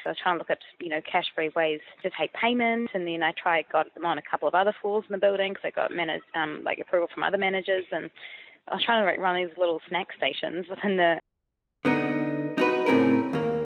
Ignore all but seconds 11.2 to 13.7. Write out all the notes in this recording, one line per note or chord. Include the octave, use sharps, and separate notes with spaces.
D3 B3 D#4
D#4 F#4 B4
C#2 A2 C4 C#4 A#4
D#2 A#3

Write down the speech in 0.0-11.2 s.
so I was trying to look at you know cash-free ways to take payment. And then I tried got them on a couple of other floors in the building because I got managed um, like approval from other managers, and I was trying to run these little snack stations within the